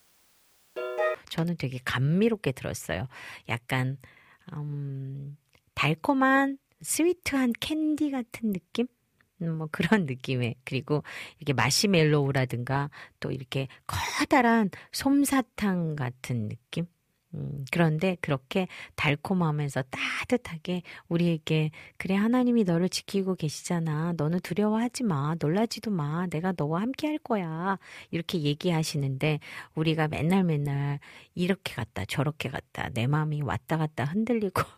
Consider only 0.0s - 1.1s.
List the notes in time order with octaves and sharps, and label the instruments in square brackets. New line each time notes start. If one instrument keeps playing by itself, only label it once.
[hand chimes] F#4 B4 D#5
[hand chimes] A#4 G#5 [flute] D#5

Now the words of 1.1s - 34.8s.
저는 되게 감미롭게 들었어요. 약간, 음, 달콤한 스위트한 캔디 같은 느낌? 음, 뭐 그런 느낌의 그리고 이렇게 마시멜로우라든가 또 이렇게 커다란 솜사탕 같은 느낌 음, 그런데 그렇게 달콤하면서 따뜻하게 우리에게 그래 하나님이 너를 지키고 계시잖아. 너는 두려워하지 마. 놀라지도 마. 내가 너와 함께 할 거야. 이렇게 얘기하시는데 우리가 맨날 맨날 이렇게 갔다 저렇게 갔다 내 마음이 왔다 갔다 흔들리고